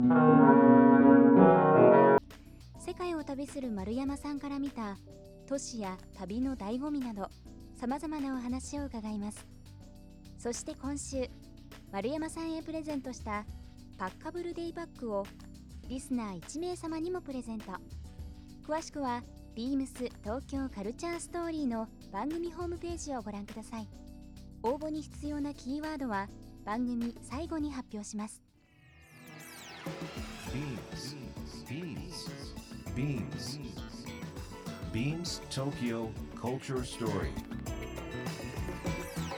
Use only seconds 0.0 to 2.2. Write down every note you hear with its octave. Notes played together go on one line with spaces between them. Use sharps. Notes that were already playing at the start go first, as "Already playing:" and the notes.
Already playing: B2
E3
D#3
A#3 C#4
C#3
B2
A#3 C#4
E3 F#3
D#3
B2 A#3 E4 G#4
C#3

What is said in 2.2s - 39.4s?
世界を旅する丸山さんから見た都市や旅の醍醐味などさまざまなお話を伺います。そして今週丸山さんへプレゼントしたパッカブルデイバッグを リスナー1名様にもプレゼント。詳しくはビームス東京カルチャーストーリーの番組ホームページをご覧ください。応募に必要なキーワードは番組最後に発表します Beams. Beams. Beams Tokyo Culture Story.